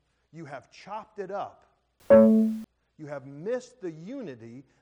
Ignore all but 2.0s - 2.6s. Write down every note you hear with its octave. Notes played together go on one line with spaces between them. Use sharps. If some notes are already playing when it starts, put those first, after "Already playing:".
A3 C#5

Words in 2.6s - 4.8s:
You have missed the unity.